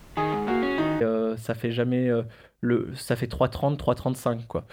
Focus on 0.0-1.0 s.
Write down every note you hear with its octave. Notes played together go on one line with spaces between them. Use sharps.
D#3 G#4
G#2
A#3 F#4
C#4
D#3 D#4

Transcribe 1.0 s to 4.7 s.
euh, ça fait jamais euh, le, ça fait 3,30, 3,35 quoi.